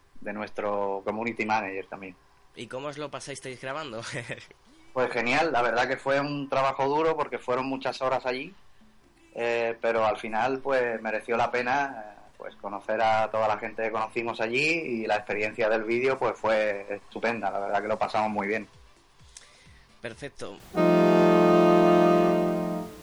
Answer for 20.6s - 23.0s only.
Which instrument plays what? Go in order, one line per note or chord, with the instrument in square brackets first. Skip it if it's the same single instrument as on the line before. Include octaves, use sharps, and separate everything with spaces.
[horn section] F3 G3 A3 D#4 F4 G4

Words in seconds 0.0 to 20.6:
de nuestro community manager también. ¿Y cómo os lo pasasteis grabando? Pues genial, la verdad que fue un trabajo duro porque fueron muchas horas allí, eh, pero al final pues mereció la pena eh, pues conocer a toda la gente que conocimos allí y la experiencia del vídeo pues fue estupenda, la verdad que lo pasamos muy bien. Perfecto.